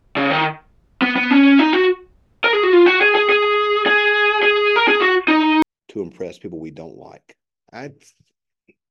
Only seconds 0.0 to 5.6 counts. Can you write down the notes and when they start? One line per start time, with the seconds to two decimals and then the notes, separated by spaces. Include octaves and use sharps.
0.17 C#3
0.31 D#3
1.02 B3
1.16 B3
1.31 C#4
1.59 D#4
1.73 F#4
2.44 A#4
2.53 G#4
2.63 F#4
2.73 F4
2.86 F#4
3.01 G#4
3.15 G#4
3.29 G#4
3.86 G#4
4.43 G#4
4.76 A#4
4.88 G#4
5.00 F#4
5.28 D#4